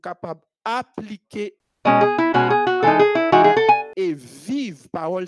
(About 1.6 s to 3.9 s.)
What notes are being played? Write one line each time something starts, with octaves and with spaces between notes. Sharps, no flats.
B2 G#3 C#4 D#5
G#4
E4
B2 G#3 C#4 F#4
G#4
F#4
E3 G#3 D#4 A4
G#4
E4
E3 G#3 D#4 F#4
G#4
A4
G#5